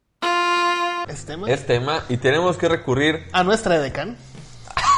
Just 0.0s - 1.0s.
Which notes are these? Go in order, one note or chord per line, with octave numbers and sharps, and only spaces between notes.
F4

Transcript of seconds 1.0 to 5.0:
¿Es tema? Es tema y tenemos que recurrir. A nuestra edecán.